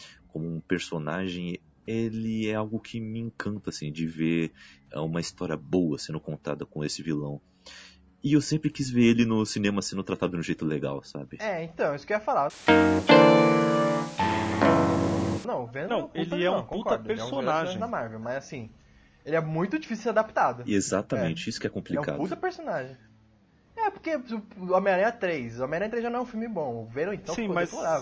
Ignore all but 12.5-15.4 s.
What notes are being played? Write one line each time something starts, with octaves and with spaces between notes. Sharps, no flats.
F#2 A#3 D#4
D3 E3 A#3 D4 C5 D5
F#2 A2 A5
C#2 E3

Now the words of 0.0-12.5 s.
como um personagem, ele é algo que me encanta, assim, de ver uma história boa sendo contada com esse vilão. E eu sempre quis ver ele no cinema sendo tratado de um jeito legal, sabe? É, então, isso que eu ia falar.